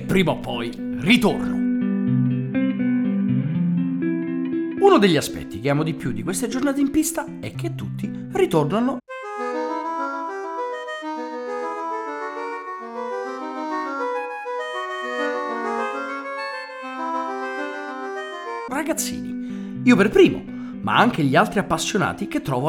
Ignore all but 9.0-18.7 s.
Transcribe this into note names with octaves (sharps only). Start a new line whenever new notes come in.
C5
G#4
B3
D#4
E4
E4
C#4
E4
G4
E4
B4
D#5
D#5
D#4
B3
B3
G#4
E4
E4
A4
D4
F#4
A#4
F#4
F#4
A#3
B4
G4
C4
D#4
D#4
F#4
C#4
B4
G#5
G#5
B4
D#5
F#4
D#5
B3
D4
F#4
A#3
G#4
C5
C#4
C#5
C#5
A5
C5
C5
C4
E4
C4
G4
C5
D4
G4
C4
G4
D#5
F4
A#4